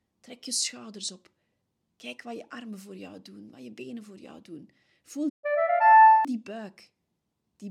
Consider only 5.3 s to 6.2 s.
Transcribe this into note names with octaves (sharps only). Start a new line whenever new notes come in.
D5
E5
F5
A5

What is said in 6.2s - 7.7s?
die buik. Die